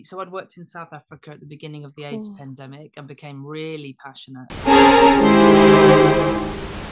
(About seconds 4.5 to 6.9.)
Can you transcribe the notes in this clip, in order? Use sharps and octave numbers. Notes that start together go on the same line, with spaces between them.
C4 C#4 G#4 A#4 A5 A#5
D#3 G#3 E4 G4 G#4 C5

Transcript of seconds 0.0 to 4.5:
So I'd worked in South Africa at the beginning of the cool. AIDS pandemic and became really passionate